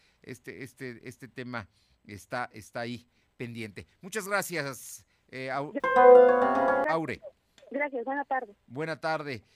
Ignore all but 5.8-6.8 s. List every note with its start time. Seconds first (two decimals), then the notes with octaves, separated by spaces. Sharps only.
5.84 C5
5.96 B3
6.15 F5
6.28 C#5
6.42 C3
6.55 C#3
6.68 C#4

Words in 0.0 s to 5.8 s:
Este, este, este tema está, está ahí pendiente. Muchas gracias, eh, Aure.